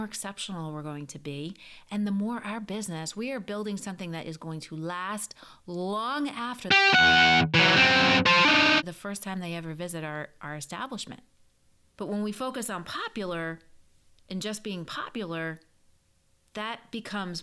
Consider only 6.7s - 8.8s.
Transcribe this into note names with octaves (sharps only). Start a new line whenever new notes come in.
G4
E2 F#5
E3 F#3
F#2 C4
C5 A5
D4 D#4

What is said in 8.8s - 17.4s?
the first time they ever visit our, our establishment. But when we focus on popular, and just being popular, that becomes